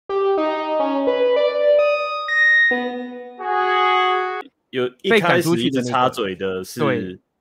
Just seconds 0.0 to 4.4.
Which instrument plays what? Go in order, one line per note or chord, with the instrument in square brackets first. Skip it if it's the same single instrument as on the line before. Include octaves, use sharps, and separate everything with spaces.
[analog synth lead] G4
D#4
C#4
B4
D5
D#6
A#6
B3
[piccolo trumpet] F#4 [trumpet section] G#4